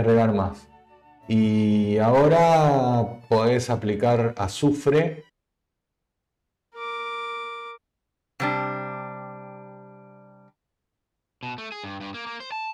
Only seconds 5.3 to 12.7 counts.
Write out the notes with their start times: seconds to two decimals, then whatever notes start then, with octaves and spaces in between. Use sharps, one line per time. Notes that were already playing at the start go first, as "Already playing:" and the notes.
6.75 A#4 D6
8.40 C3 G3 D4
11.43 B2
11.58 A3
11.72 G#4
11.84 G2
12.01 G2
12.14 A#3
12.27 A#3
12.40 C5
12.52 A5